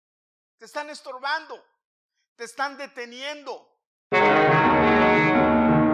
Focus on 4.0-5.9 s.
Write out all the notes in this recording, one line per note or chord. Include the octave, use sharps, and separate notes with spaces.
F#3 G#3
D#3
C#3
D#3 D#4
D#3 F#3
D#2
F#3 G#3
D#4
D#3
D#2
D#4
D#3